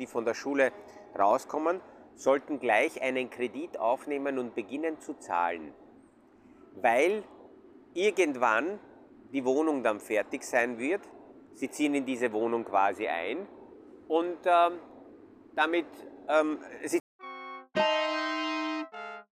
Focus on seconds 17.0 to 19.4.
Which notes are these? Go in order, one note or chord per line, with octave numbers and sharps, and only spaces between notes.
C4 F#4 C#6
D#4 D#5 E5 G5 A5 C6
G#3 A4 F5